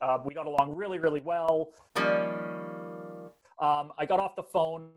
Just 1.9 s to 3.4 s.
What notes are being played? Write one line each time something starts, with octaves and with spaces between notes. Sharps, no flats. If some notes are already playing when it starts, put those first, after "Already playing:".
D#3 F3 G3 A#3 C#4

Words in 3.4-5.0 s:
Um, I got off the phone.